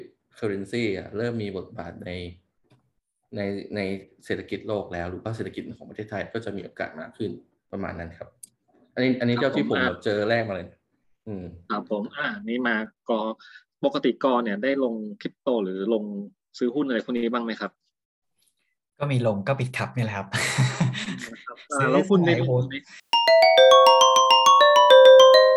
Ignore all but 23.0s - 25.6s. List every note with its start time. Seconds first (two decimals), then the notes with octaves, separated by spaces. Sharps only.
23.13 A#5
23.28 E5
23.42 F#5
23.58 C5
23.71 C#6
23.87 A#5
24.01 C6
24.16 C6
24.31 A#5
24.46 C#6
24.61 D5
24.76 B5
24.90 C5
25.05 C5
25.20 C6
25.34 D#5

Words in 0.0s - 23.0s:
เคอร์เรนซีเริ่มมีบทบาทในในในเศรษฐกิจโลกแล้ว หรือว่าเศรษฐกิจของประเทศไทยก็จะมีโอกาสมากขึ้นประมาณนั้นครับอันนี้อันนี้เจ้าที่ผมเจอแรกมาเลยอืมครับผม อ่า นี่มากอปกติกอเนี่ยได้ลงคริปโตหรือลงซื้อหุ้นอะไรพวกนี้บ้างไหมครับก็มีลงก็ปิดคับนี่แหละครับซื้อแล้วหุ้นในโห